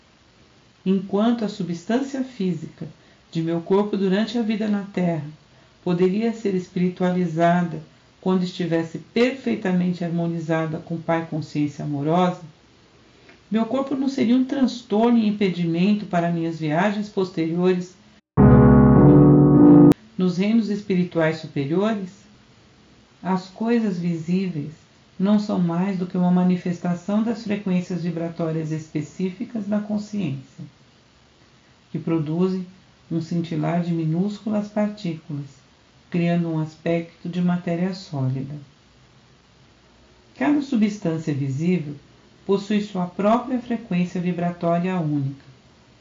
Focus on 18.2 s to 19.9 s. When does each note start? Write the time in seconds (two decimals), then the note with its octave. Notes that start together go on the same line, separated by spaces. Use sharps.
18.37 C#2 B2 G#3
18.95 D3 F#3 B3
19.53 D3 F3 B3 D4